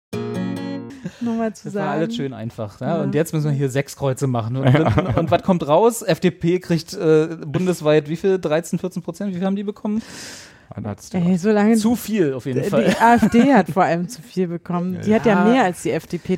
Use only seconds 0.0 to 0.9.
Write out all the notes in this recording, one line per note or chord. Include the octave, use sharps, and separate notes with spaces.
A#2 G#3
F#3 C#4
A#2 C#4